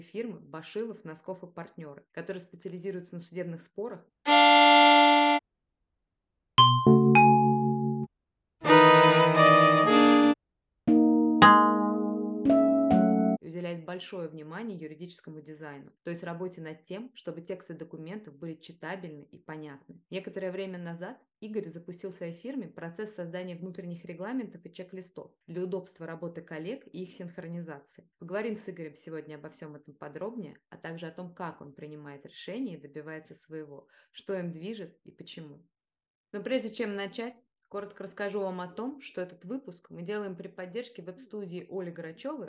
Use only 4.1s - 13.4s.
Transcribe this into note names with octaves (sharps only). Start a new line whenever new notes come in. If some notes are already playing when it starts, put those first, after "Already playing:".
D4 F5
B2 C6
C#3 A3 F#4
G#5
D#3 E3 D#4 B4
D5 D#5
A#3 D4 G#4
A#3 D#4
G#3
C#4 E5
F#3 A3 F#5